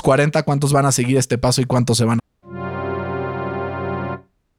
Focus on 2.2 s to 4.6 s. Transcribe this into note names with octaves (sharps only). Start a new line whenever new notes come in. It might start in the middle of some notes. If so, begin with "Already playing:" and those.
F#2 C3 F#3 G3 F4